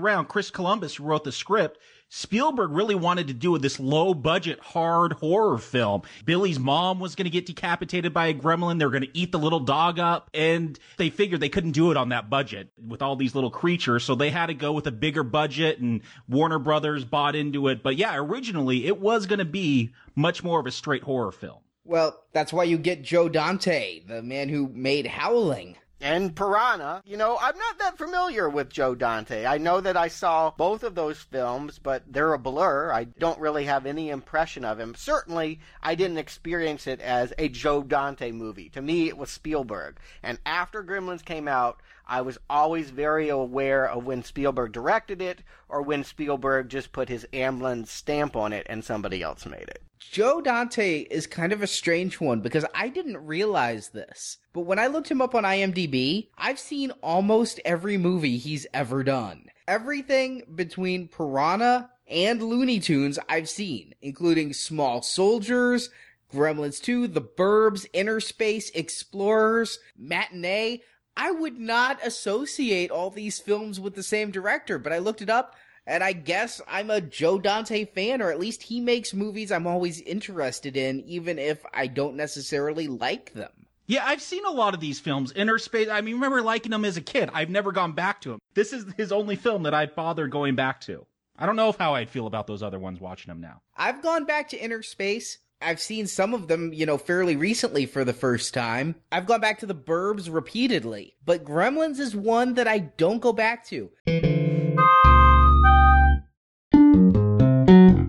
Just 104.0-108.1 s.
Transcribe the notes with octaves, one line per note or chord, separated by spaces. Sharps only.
E3
D3 E3 F3
C5 D#6
C#2 A#2
G5
D4
F#2
G#2
C3
F#3
F1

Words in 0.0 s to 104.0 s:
around, Chris Columbus wrote the script. Spielberg really wanted to do this low budget, hard horror film. Billy's mom was going to get decapitated by a gremlin. They were going to eat the little dog up and they figured they couldn't do it on that budget with all these little creatures. So they had to go with a bigger budget and Warner Brothers bought into it. But yeah, originally it was going to be much more of a straight horror film. Well, that's why you get Joe Dante, the man who made Howling and Piranha. You know, I'm not that familiar with Joe Dante. I know that I saw both of those films, but they're a blur. I don't really have any impression of him. Certainly, I didn't experience it as a Joe Dante movie. To me, it was Spielberg. And after Gremlins came out, I was always very aware of when Spielberg directed it or when Spielberg just put his Amblin stamp on it and somebody else made it. Joe Dante is kind of a strange one because I didn't realize this. But when I looked him up on IMDb, I've seen almost every movie he's ever done. Everything between Piranha and Looney Tunes I've seen, including Small Soldiers, Gremlins 2, The Burbs, Inner Space, Explorers, Matinee. I would not associate all these films with the same director, but I looked it up. And I guess I'm a Joe Dante fan, or at least he makes movies I'm always interested in, even if I don't necessarily like them. Yeah, I've seen a lot of these films. Inner Space, I mean, remember liking them as a kid. I've never gone back to him. This is his only film that I've bothered going back to. I don't know how I'd feel about those other ones watching them now. I've gone back to Innerspace. I've seen some of them, you know, fairly recently for the first time. I've gone back to the Burbs repeatedly, but Gremlins is one that I don't go back to.